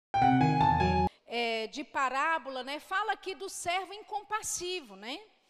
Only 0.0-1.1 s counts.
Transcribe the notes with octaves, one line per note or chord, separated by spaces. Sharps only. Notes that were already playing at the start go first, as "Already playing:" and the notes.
G5
C3 F#5
D#3 G#5
E2 A5
F#3 G#5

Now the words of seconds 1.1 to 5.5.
é, de parábola, né? Fala aqui do servo incompassivo, né?